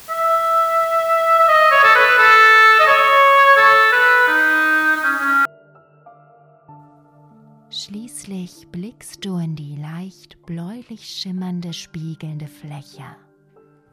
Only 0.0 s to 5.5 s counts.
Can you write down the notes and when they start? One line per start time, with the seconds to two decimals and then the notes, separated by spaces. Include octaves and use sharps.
0.09 E5
1.39 E5
1.48 D#5
1.71 C#5
1.83 A4
1.95 B4
2.18 A4
2.80 D#5
2.87 C#5
3.57 A4
3.92 B4
4.27 D#4
4.96 D#4
5.04 C#4
5.19 C#4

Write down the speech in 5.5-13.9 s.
Schließlich blickst du in die leicht bläulich schimmernde spiegelnde Fläche.